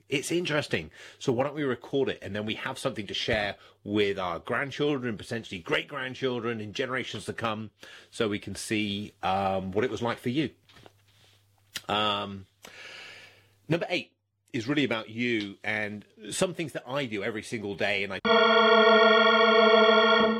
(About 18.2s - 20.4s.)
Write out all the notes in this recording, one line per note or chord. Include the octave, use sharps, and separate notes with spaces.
A3 A#4 C#6